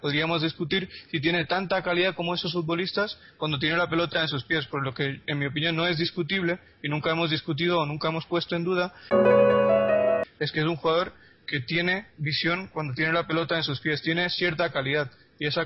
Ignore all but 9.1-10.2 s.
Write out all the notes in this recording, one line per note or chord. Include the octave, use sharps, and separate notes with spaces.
B2 G#3 B3 C#5
B4
C#5
C#5
E5
D#5
E5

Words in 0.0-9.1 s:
podríamos discutir si tiene tanta calidad como esos futbolistas cuando tiene la pelota en sus pies, por lo que en mi opinión no es discutible y nunca hemos discutido o nunca hemos puesto en duda